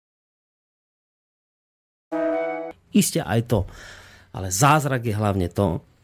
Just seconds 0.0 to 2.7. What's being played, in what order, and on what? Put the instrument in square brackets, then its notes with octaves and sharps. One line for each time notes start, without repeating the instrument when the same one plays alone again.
[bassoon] E3 [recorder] D#4
[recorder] F#5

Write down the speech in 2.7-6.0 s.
Isté aj to. Ale zázrak je hlavne to,